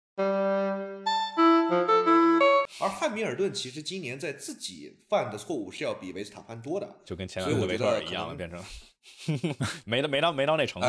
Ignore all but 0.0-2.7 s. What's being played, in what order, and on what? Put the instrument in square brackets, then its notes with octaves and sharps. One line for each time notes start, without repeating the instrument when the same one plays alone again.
[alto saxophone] G3
A5
E4
F3
A4
E4
C#5